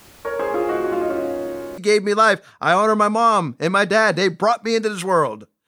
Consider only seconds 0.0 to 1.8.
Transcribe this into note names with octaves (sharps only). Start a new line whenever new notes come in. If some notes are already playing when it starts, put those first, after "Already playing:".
A#4 C#5
G#4 C5
F4 G#4
D#4 F#4
F#4
F4
D#4
C#4 F4